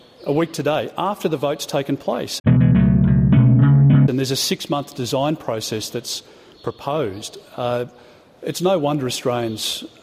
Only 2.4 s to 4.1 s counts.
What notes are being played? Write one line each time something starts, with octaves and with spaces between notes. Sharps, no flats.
C#2 B2 E3 G#3
E3 G#3
C#2 B2 F#3 A3
C#2 B2
C#2 B2 A3 C#4
D2 C#3
C#3 G#3 B3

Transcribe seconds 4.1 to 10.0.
And there's a six month design process that's proposed. Uh, it's no wonder Australians